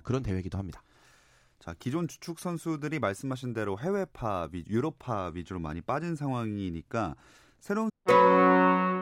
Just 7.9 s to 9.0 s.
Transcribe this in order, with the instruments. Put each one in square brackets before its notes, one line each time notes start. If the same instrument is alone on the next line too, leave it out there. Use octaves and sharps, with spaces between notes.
[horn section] F#3 [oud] C#4 B4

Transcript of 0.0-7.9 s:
그런 대회이기도 합니다. 자, 기존 주축 선수들이 말씀하신 대로 해외파, 유럽파 위주로 많이 빠진 상황이니까 새로운